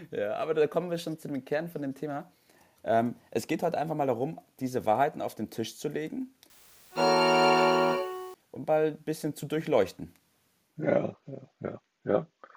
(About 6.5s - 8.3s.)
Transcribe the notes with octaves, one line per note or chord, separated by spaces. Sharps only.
E3 B3 F#4 A4 A#4 C#5 F6 D7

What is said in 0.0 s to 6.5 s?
ja, aber da kommen wir schon zu dem Kern von dem Thema. Ähm, es geht halt einfach mal darum, diese Wahrheiten auf den Tisch zu legen